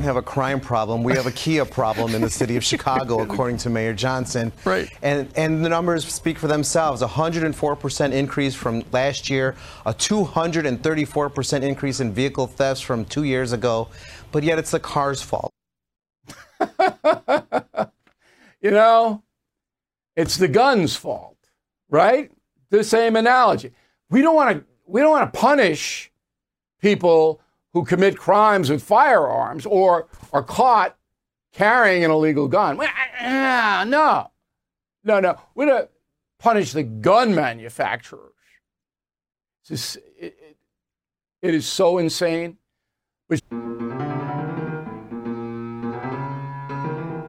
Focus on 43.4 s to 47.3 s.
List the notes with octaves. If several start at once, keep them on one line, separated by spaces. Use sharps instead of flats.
A#2
A#2
A#2
C3
D3
C3
C#3
D3
D#3
E3
D#3
D#3
A2
A#2
A#2
A#2
B2
C3
C#3
C#3
D#3
E3
D#3